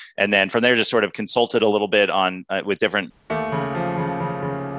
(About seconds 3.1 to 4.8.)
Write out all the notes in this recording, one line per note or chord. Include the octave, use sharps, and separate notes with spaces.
D#2 A3
C#3
F3
C#3
C#3
C#3